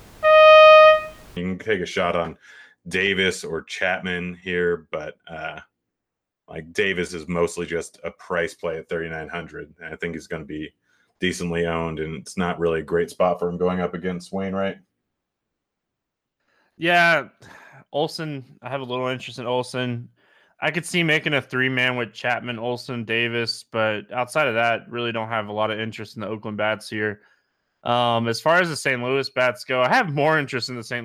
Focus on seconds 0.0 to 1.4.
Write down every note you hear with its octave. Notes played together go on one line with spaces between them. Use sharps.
D#5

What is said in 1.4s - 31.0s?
You can take a shot on Davis or Chapman here, but uh, like Davis is mostly just a price play at 3,900. I think he's going to be decently owned, and it's not really a great spot for him going up against Wainwright. Yeah, Olson. I have a little interest in Olson. I could see making a three man with Chapman, Olson, Davis, but outside of that, really don't have a lot of interest in the Oakland Bats here. Um, as far as the St. Louis Bats go, I have more interest in the St.